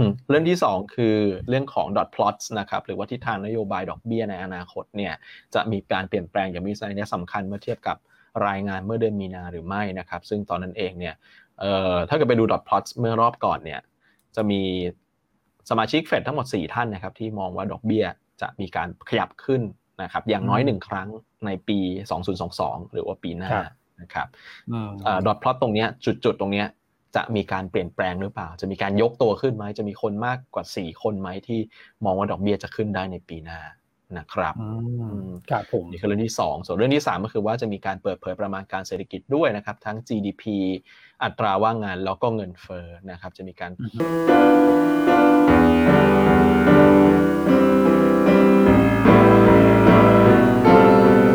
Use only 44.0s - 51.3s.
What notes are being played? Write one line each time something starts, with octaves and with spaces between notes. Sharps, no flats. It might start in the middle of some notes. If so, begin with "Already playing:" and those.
Already playing: E3
B3 D4 F4 B4
E3
B3 D4 F4 B4
E2
D3 G3 B3 D4
E2
D3 G3 B3 D4
E3
G3 C4
E3
G3 C4
A1
A2 G3 B3 E4
A1
A2 G3 B3 E4
B2
G3 C4 F4 A4
B2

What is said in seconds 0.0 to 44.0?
เรื่องที่ 2 คือ เรื่องของ dot plots นะครับหรือว่าทิศทางนโยบายดอกเบี้ยในอนาคตเนี่ย จะมีการเปลี่ยนแปลงอย่างมีนัยสำคัญเมื่อเทียบกับรายงานเมื่อเดือนมีนาหรือไม่นะครับ ซึ่งตอนนั้นเองเนี่ย ถ้าเกิดไปดู dot plots เมื่อรอบก่อนเนี่ย จะมี สมาชิกเฟดทั้งหมด 4 ท่านนะครับที่มองว่าดอกเบี้ย จะมีการขยับขึ้นนะครับอย่างน้อยหนึ่งครั้งในปี 2022 หรือว่าปีหน้า นะครับดอทพลอตตรงนี้จุดๆ ตรงนี้ จะมีการเปลี่ยนแปลงหรือเปล่า จะมีการยกตัวขึ้นไหม จะมีคนมากกว่า 4 คนไหมที่ มองว่าดอกเบี้ยจะขึ้นได้ในปีหน้านะครับ ครับผมนี่คือเรื่องที่ 2 ส่วนเรื่องที่ 3 ก็คือว่าจะมีการเปิดเผยประมาณการเศรษฐกิจด้วยนะครับ ทั้ง GDP อัตราว่างงานแล้วก็เงินเฟ้อนะครับ จะมีการ